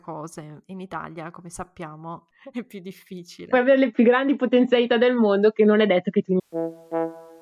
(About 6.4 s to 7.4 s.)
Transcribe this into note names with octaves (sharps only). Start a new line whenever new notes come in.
E3
E3